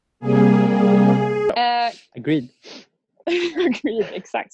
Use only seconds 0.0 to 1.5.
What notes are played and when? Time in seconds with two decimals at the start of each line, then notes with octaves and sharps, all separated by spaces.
0.20 C3 G3 A#3 G#4
0.66 G#4